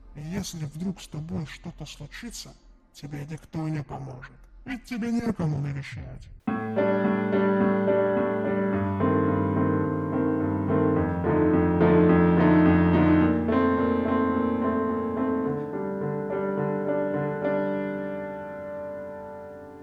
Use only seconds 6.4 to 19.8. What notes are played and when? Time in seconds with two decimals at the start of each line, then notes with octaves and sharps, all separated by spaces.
6.47 A2
6.76 G3 D4
7.04 A2
7.32 G3 D4
7.60 A2
7.87 G3 D4
8.17 A2
8.44 G3 D4
8.73 G2
9.00 D#3 A3 C4
9.28 G2
9.56 D#3 A3 C4
9.84 G2
10.12 D#3 A3 C4
10.40 G2
10.68 D#3 A3 C4
10.96 F2
11.24 D3 F3 A3 D#4
11.53 F2
11.80 D3 F3 A3 D#4
12.09 F2
12.37 D3 F3 A3 D#4
12.65 F2
12.93 D3 F3 A3 D#4
13.20 A#2
13.48 A3 C4
13.78 A#2
14.05 A3 C4
14.33 A#2
14.62 A3 C4
14.89 A#2
15.17 A3 C4
15.46 D3
15.73 G3 D4
16.01 D3
16.30 G3 D4
16.57 D3
16.85 G3 D4
17.14 D3
17.42 G3 D4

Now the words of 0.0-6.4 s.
И если вдруг с тобой что-то случится, тебе никто не поможет. Ведь тебе некому навещать.